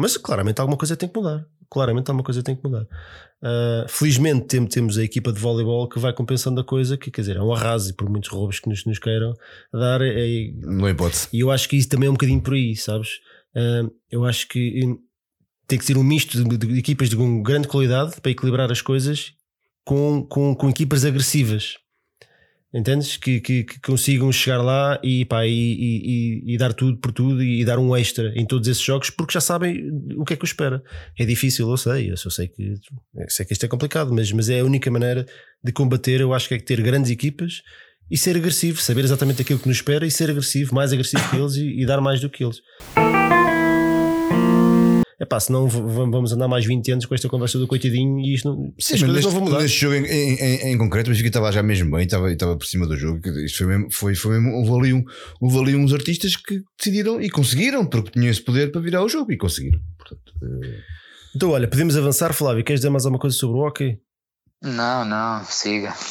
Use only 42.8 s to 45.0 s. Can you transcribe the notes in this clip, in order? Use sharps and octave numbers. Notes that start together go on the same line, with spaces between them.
E3 A#3 A4
G4
F4
E4
F3 A#3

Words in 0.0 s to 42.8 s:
Mas claramente alguma coisa tem que mudar claramente alguma coisa tem que mudar. Uh, felizmente temos a equipa de voleibol que vai compensando a coisa, que quer dizer, é um arraso e por muitos roubos que nos, nos queiram dar. É, é, não é hipótese. E eu acho que isso também é um bocadinho por aí, sabes? Uh, eu acho que tem que ser um misto de, de, equipas de grande qualidade para equilibrar as coisas com, com, com equipas agressivas. Entendes? Que, que, que, consigam chegar lá e, pá, e, e, e, dar tudo por tudo e, dar um extra em todos esses jogos porque já sabem o que é que os espera. É difícil, eu sei, eu sei que, sei que isto é complicado, mas, mas é a única maneira de combater. Eu acho que é ter grandes equipas e ser agressivo, saber exatamente aquilo que nos espera e ser agressivo, mais agressivo que eles e, dar mais do que eles